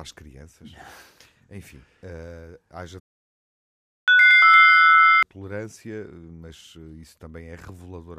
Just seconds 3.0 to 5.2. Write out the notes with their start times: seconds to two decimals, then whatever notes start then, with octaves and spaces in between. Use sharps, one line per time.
4.08 F#6
4.19 C7
4.31 C7
4.42 E6
4.54 C7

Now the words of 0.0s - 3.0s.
as crianças. Enfim, uh, haja